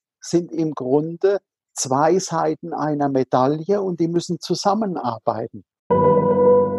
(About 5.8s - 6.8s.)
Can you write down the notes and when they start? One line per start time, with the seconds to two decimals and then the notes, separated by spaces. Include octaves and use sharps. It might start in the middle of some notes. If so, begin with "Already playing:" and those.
5.90 G1 G2 D#3 B4
6.04 B4
6.17 B4
6.31 B4
6.45 B4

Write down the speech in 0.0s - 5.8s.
sind im Grunde zwei Seiten einer Medaille und die müssen zusammenarbeiten.